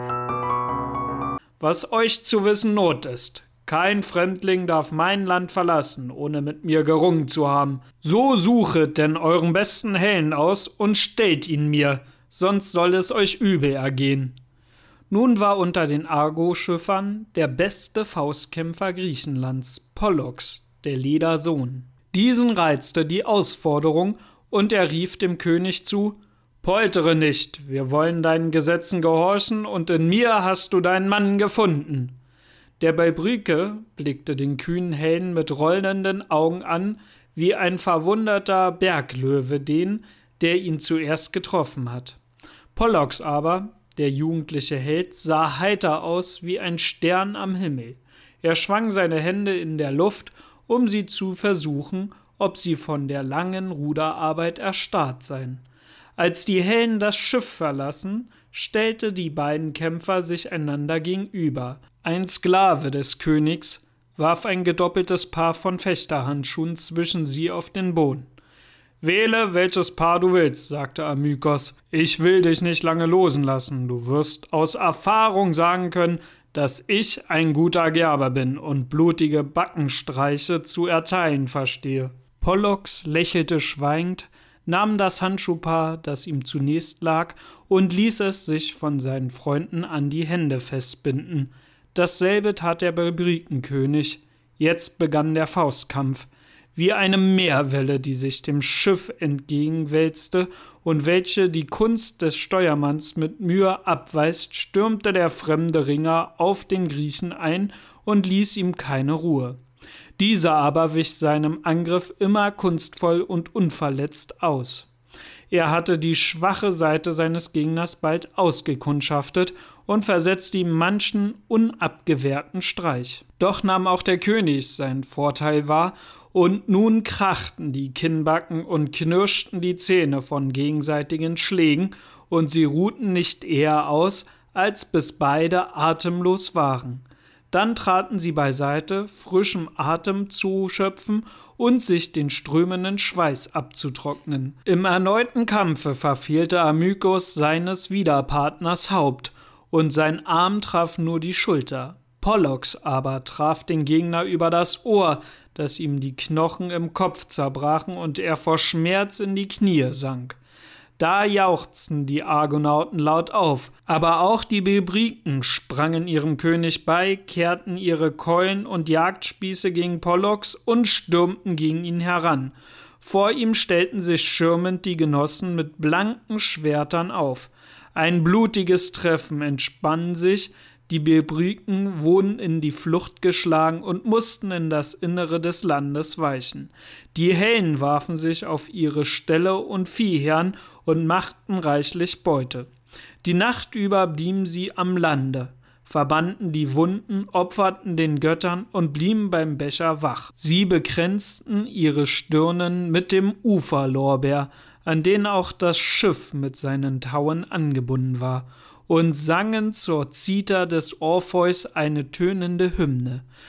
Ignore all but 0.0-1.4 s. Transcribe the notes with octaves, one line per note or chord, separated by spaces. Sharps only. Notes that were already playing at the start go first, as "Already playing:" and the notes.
Already playing: B2
E6
B2 D6
B5
C#6
C#2 B5
C#6
C#2
D6